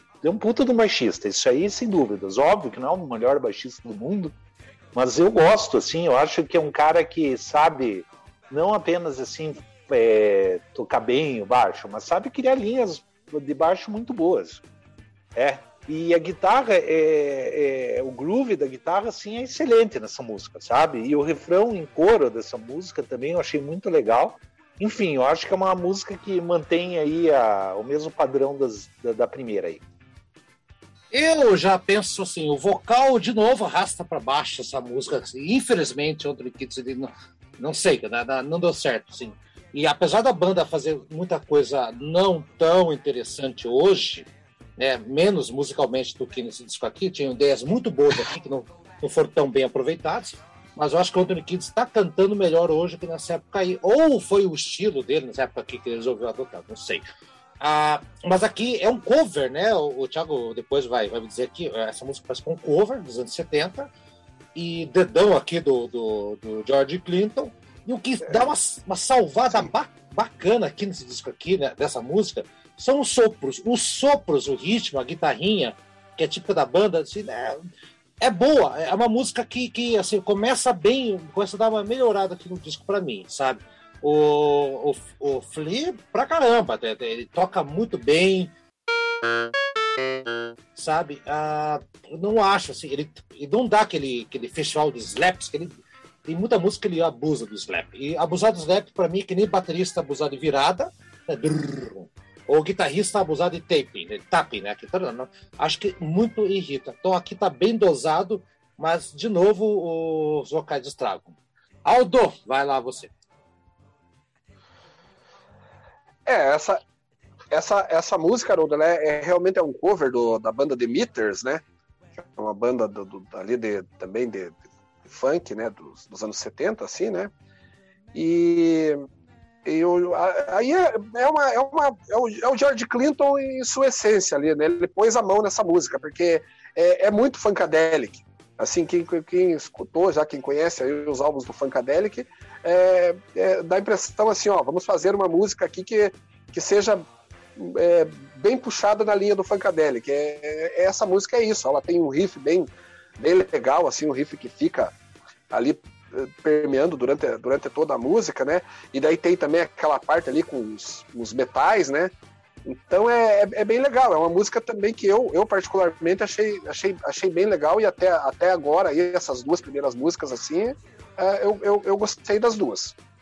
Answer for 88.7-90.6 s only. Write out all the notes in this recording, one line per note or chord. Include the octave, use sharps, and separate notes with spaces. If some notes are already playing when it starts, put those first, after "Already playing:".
A#4
A#2
C#5
A4
C3
A#2